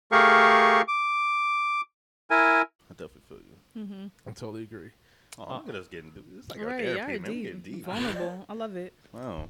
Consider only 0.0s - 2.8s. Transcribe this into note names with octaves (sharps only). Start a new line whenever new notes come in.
A3 G4 G#4 A#4 F5 C#6
D6
E4 A#4 G#5